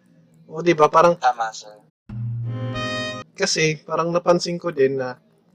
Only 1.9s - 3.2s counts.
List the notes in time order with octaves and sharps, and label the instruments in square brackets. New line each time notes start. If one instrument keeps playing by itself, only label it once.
[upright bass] A#2
[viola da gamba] G#2 B2 C4
[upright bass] A3 [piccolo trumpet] D#5